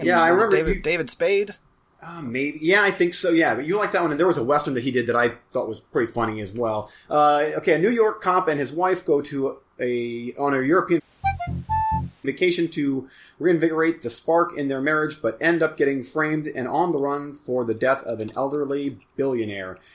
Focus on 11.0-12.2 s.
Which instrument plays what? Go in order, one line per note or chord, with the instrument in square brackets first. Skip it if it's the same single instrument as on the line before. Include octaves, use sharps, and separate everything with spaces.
[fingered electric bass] F1 [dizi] G5
[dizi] F5
[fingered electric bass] E2 C3 F3
[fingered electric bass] F1 [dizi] A5
[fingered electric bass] E2 C3 F3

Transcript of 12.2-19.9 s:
vacation to reinvigorate the spark in their marriage, but end up getting framed and on the run for the death of an elderly billionaire.